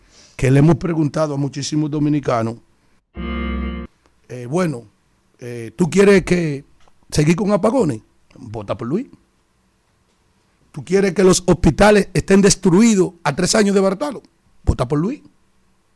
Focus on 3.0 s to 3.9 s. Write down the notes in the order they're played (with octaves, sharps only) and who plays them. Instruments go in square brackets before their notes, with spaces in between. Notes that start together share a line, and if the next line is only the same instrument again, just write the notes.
[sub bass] C2 [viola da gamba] F3 A#3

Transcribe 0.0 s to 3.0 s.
que le hemos preguntado a muchísimos dominicanos,